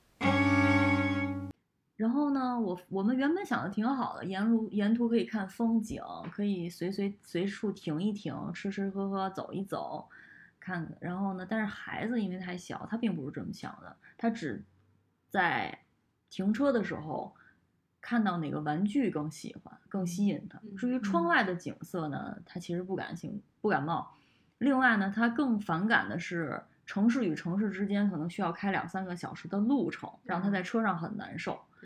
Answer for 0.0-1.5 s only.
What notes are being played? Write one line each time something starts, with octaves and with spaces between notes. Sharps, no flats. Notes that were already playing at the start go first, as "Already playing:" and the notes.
G2 C#4